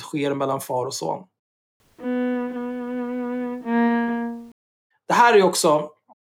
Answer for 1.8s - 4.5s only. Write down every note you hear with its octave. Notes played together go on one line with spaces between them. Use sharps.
B3
B3
A#3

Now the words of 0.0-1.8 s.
sker mellan far och son.